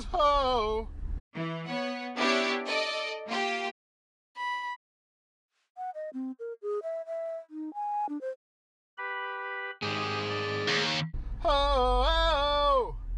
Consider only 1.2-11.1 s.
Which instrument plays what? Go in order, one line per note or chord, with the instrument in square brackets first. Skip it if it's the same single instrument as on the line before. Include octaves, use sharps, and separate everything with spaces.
[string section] E3
B3 C#5 F#5
B3 C#4 D4 E4 G4 C#5
A4 D5 D#5
A#3 F4 G4
[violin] B5
[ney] F#5
D#5
C4
A#4
G#4
E5
E5
D#4
G#5
D4
C5
[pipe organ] G4 B4 B5
[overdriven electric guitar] G#2 D#3 [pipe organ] G4 D#6 [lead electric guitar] G#4 C5
[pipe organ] D5
[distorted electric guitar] D#2